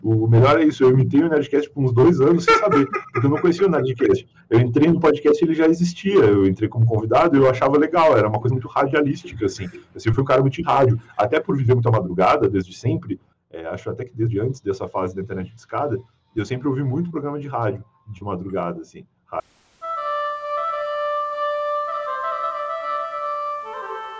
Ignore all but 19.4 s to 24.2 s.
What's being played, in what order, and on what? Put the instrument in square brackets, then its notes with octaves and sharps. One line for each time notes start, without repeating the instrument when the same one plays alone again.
[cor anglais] E5
D5
D5
E5
D5
D5
E5
D5
C5
E5
D5
E5
D5
E5
D5
E5
D5
A4
C5
G4
A4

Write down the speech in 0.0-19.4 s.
O melhor é isso, eu imitei o Nerdcast por uns dois anos sem saber, porque eu não conhecia o Nerdcast. Eu entrei no podcast ele já existia, eu entrei como convidado e eu achava legal, era uma coisa muito radialística, assim. Assim, eu fui um cara muito em rádio, até por viver muita madrugada, desde sempre, é, acho até que desde antes dessa fase da internet de escada, eu sempre ouvi muito programa de rádio de madrugada, assim,